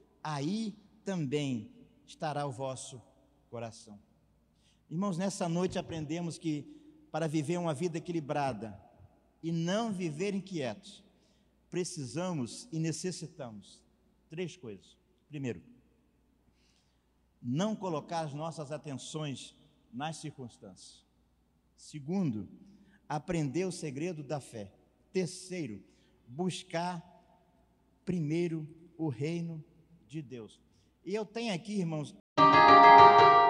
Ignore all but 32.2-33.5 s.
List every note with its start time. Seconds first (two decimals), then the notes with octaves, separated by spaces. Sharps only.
32.37 D#4 G4
32.53 F4 G#4
32.68 G4 A#4
32.83 G#4 C5
32.98 G4 A#4
33.18 G4 A#4